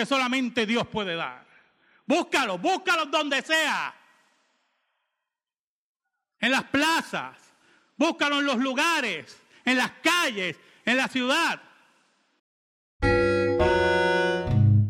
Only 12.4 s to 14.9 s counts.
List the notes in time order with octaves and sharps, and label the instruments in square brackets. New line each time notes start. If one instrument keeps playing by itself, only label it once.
[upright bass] G2 [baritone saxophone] C#4 [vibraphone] F4 B4
[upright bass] F2 [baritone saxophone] F#3 [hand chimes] D#5 F#5
[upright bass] G#2 C3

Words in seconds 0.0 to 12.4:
que solamente Dios puede dar. Búscalo, búscalo donde sea. En las plazas, búscalo en los lugares, en las calles, en la ciudad.